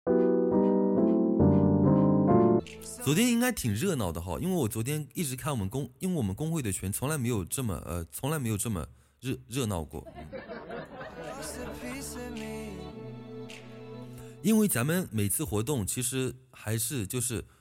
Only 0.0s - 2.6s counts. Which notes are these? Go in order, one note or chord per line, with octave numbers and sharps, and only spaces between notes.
F#3 B3 E4 G4
G3 B3 D#4 G4
F#3 A3 C4 E4
F#2 D3 G3 A#3 D4
D3 G3 C4 D#4
A#2 F#3 A3 D4 F4